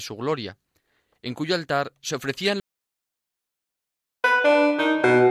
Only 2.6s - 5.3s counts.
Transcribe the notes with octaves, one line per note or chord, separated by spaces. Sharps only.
B4
D4
D#4
B2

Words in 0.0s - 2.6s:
su gloria, en cuyo altar se ofrecían